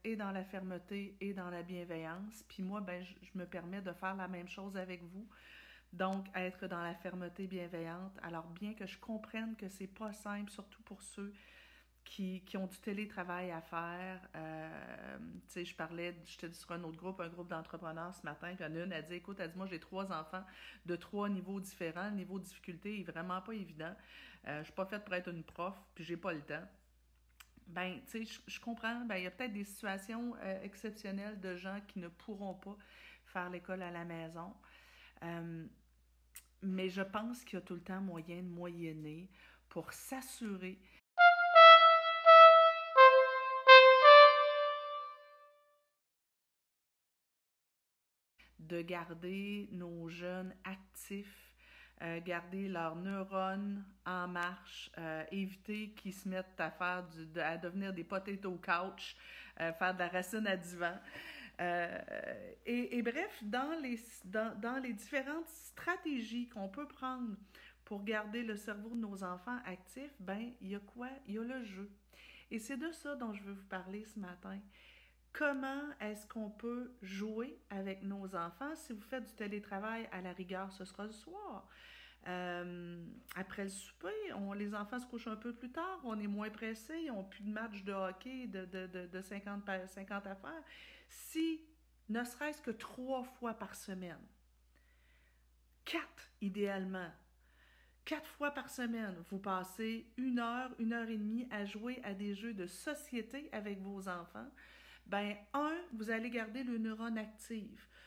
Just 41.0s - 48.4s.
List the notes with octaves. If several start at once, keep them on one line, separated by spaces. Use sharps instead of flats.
F5
E5
E5
C5
C5
D5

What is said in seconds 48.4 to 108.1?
de garder nos jeunes actifs, euh, garder leurs neurones en marche, éviter qu'ils se mettent à faire du, à devenir des potato couch, faire de la racine à divan. Euh, et, bref, dans les, dans, dans les différentes stratégies qu'on peut prendre pour garder le cerveau de nos enfants actif, ben, il y a quoi? Il y a le jeu. Et c'est de ça dont je veux vous parler ce matin. Comment est-ce qu'on peut jouer avec nos enfants? Si vous faites du télétravail, à la rigueur, ce sera le soir. Euh, après le souper, on, les enfants se couchent un peu plus tard, on est moins pressés, ils n'ont plus de match de hockey de, de, de, de 50, 50 à faire. Si, ne serait-ce que trois fois par semaine, quatre idéalement, quatre fois par semaine, vous passez une heure, une heure et demie à jouer à des jeux de société avec vos enfants, ben un, vous allez garder le neurone actif.